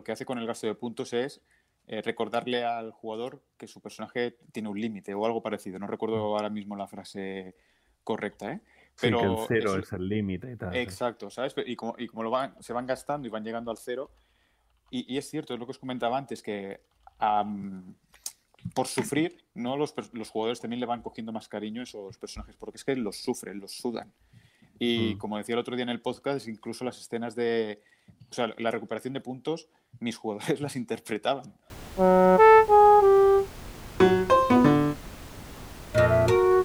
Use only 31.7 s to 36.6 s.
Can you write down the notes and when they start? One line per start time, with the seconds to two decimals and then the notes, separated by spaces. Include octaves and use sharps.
31.99 F#3
32.38 A4
32.69 G#4
33.02 G4
34.00 F#3
34.30 C5
34.50 B3
34.64 D3
35.94 F2 A#2 D#5
36.09 E5
36.28 F#4 A#4